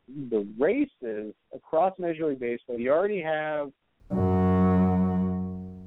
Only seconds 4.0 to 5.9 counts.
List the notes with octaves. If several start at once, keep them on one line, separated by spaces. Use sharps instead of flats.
F#2 F#3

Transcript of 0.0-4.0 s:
the races across Major League Baseball, you already have